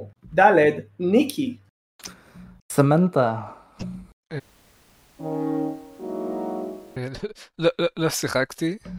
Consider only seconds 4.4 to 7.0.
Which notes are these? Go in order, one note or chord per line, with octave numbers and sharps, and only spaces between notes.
D#3 C#4
F#3 G#3 A#3 D#4 E4 F#4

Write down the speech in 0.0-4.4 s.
ד', ניקי. סמנתה.